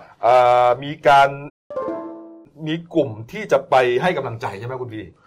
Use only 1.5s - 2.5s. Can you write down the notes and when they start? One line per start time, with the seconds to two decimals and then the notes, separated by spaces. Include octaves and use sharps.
1.70 D5
1.76 C5
1.82 A4
1.88 E4